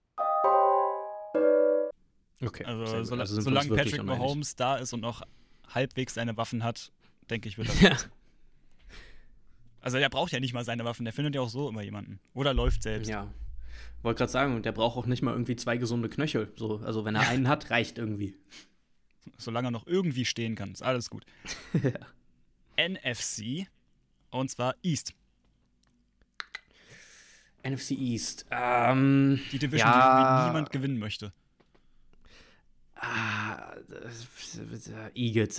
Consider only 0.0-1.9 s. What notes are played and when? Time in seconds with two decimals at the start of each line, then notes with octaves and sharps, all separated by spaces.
0.18 D#5 F5 G5 D#6
0.44 G4 C5 C#5 G5 B5 C6
0.69 D#5 G#5
1.34 D#4 B4 C#5 D5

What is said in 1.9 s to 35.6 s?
Okay. Also, sola- Also solange Patrick. Mahomes da ist und noch halbwegs seine Waffen hat, denke ich, wird das. Ja. Also der braucht ja nicht mal seine Waffen, der findet ja auch so immer jemanden. Oder läuft selbst. Ja. Wollte gerade sagen, der braucht auch nicht mal irgendwie zwei gesunde Knöchel. So, also wenn er einen hat, reicht irgendwie. Solange er noch irgendwie stehen kann, ist alles gut. NFC und zwar East. NFC East. Ähm, Die Division, ja. die niemand gewinnen möchte. Ah, äh, Eagles.